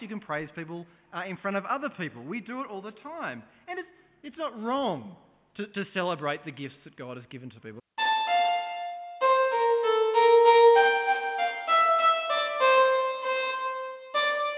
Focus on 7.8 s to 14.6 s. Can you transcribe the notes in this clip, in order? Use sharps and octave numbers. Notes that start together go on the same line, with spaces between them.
A5
F5
C5
A#4
A4
A#4
A#4
G5
G5
F5
E5
E5
D5
C5
C5
D5